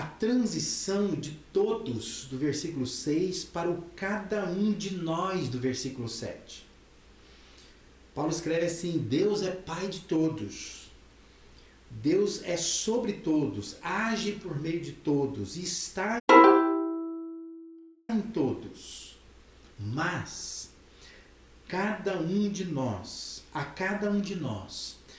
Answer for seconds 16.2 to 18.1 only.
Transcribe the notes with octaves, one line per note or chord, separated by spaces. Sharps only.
E4 A#4 C5
G4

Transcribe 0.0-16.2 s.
transição de todos do versículo 6 para o cada um de nós do versículo 7. Paulo escreve assim: Deus é Pai de todos Deus é sobre todos, age por meio de todos, está